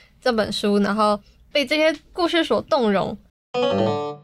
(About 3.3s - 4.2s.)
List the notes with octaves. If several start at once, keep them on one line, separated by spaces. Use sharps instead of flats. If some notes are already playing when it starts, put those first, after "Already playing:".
B3
C#4
G2
A2
D3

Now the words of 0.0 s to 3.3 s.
这本书，然后被这些故事所动容，